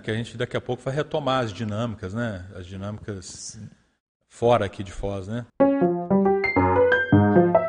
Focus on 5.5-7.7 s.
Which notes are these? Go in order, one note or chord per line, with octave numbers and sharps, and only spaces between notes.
C#4
F3
G3
G4
C7
F#2
B4
G6
G#2
F3
E5